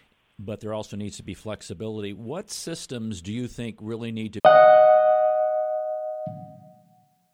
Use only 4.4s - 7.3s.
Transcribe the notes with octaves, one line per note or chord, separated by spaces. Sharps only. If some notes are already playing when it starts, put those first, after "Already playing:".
D#5 F#5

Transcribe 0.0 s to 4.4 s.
but there also needs to be flexibility what systems do you think really need to